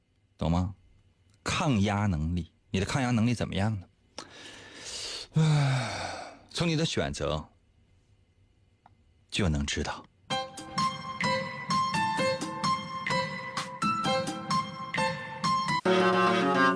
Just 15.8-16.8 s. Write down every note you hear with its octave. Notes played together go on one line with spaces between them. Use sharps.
A2 F#3
A#2
A#2
A2
C#3
C3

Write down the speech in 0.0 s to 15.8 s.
懂吗？抗压能力，你的抗压能力怎么样呢？唉，从你的选择就能知道。